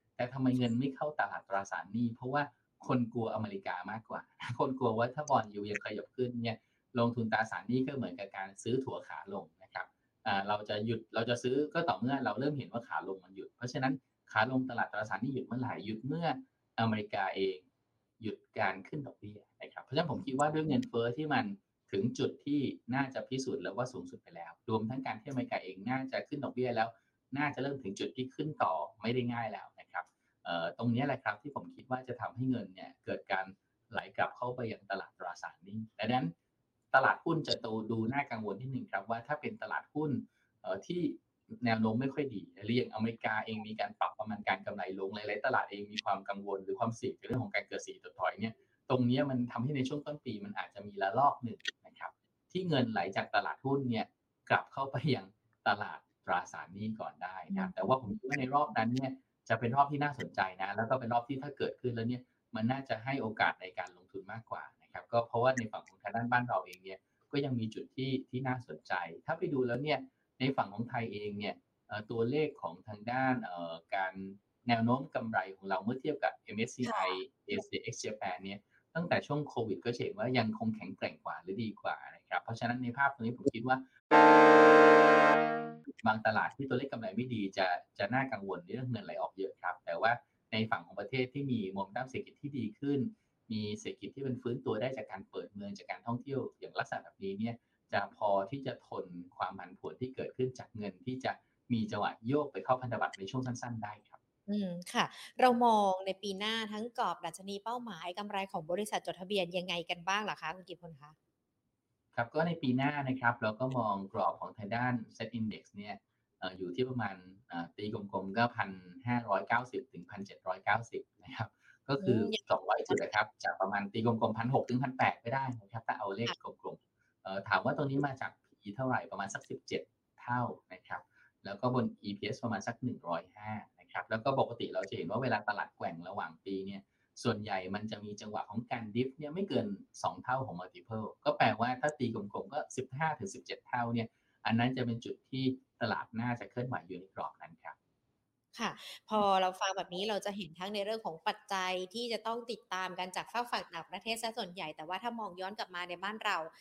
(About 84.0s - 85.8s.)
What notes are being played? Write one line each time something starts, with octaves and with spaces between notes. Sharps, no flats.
D#3 A#3 D4 A4 C5